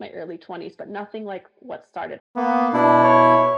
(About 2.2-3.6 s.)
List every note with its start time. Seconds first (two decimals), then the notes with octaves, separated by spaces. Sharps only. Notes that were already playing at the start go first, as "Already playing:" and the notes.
2.36 A#3 B3
2.73 B2 D4 E4
3.04 C#5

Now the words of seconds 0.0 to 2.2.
my early 20s, but nothing like what started